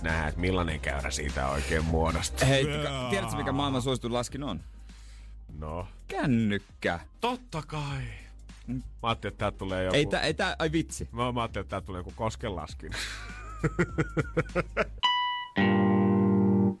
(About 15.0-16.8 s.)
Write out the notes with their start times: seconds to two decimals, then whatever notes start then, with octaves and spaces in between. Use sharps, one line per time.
15.04 B5
15.57 G2 A#2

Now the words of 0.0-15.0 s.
nähdä, että millainen käyrä siitä oikein muodostuu. Hei, tiedätkö mikä maailman suosituin laskin on? No, Kännykkä. totta kai. Mä ajattelin, että tää tulee joku... Ei tää, ei tää, ai vitsi. Mä, mä ajattelin, että tää tulee joku koskenlaskin.